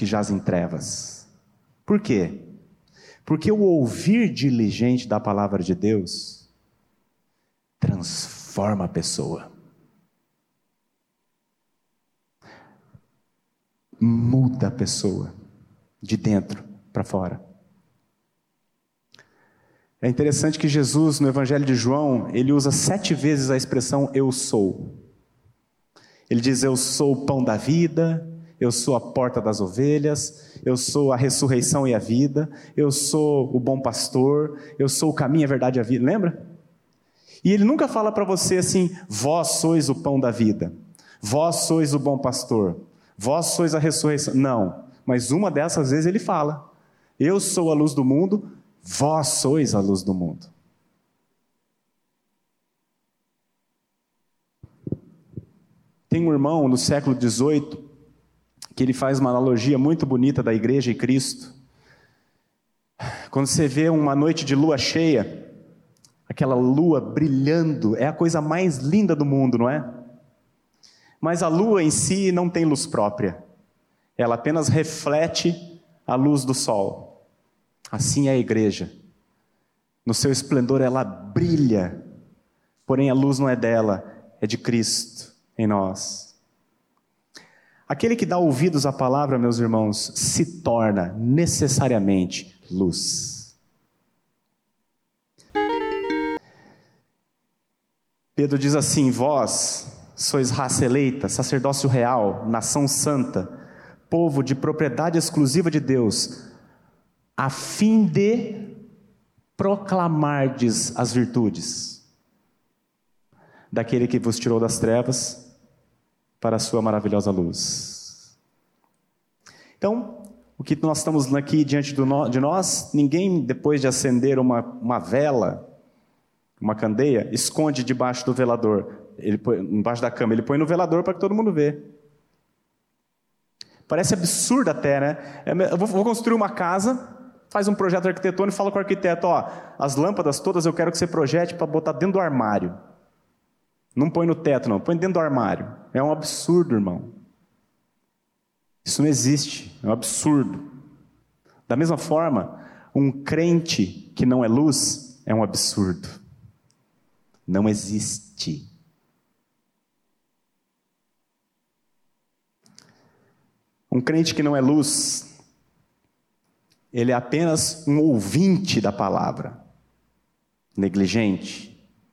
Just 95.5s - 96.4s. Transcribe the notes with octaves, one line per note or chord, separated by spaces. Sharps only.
D#4 G#4
G4 A#4
A4
G4
A#4
D#4